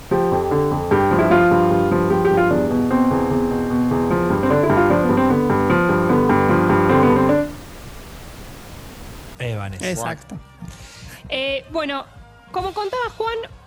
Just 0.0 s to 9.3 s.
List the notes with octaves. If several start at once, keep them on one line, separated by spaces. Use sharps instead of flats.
F3 G4
F2
D3
F2
G2 G4
F3
E4
F3 F4
G2
G2
F3
F3 G4
G4
G2
F4
E2 D4
B2
B2 C4
E2
E2
B2
B2
E2
F3
G2
C4
D3 D4
E4
G2
F4
F3 D4
B3
G2
C4
D3 B3
G2
F3
G2
D3 B3
G2
F3
G2
D3 C4
B3
G2
C4
D4